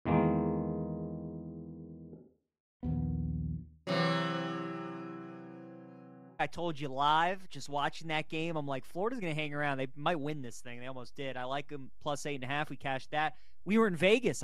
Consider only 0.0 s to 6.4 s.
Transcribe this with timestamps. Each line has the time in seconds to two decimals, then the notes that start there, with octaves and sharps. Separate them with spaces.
0.05 E2 D#3 G#3 A#3
2.83 A#1 D#2 B3
3.87 C3 E3 F#3